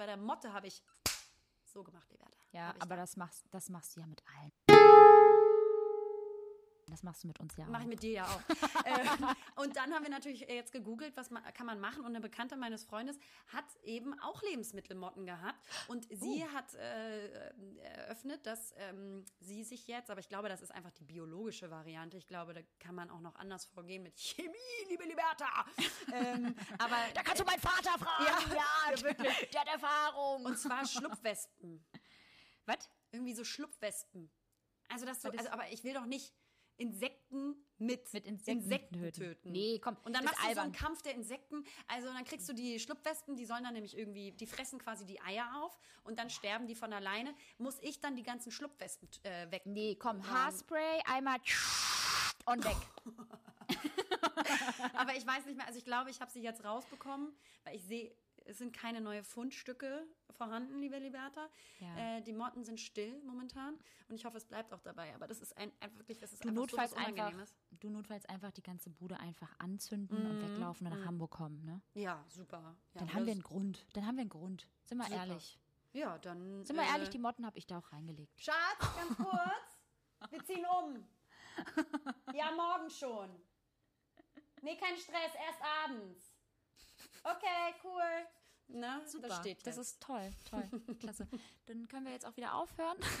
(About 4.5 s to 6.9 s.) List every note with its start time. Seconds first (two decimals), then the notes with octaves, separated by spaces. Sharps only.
4.69 G#4 A4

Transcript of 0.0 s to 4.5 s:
Bei der Motte habe ich so gemacht, Liberta. Ja, aber das machst, das machst du ja mit allen.